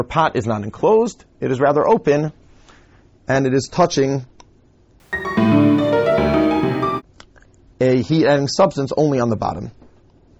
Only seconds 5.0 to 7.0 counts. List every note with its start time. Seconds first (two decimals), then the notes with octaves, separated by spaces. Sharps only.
5.13 A#6
5.25 C#6
5.37 A2
5.52 D3
5.78 D5
5.93 A#4
6.06 E5
6.18 D2
6.34 D#4
6.51 G#5
6.63 C3
6.82 D6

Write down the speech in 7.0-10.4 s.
a heat adding substance only on the bottom.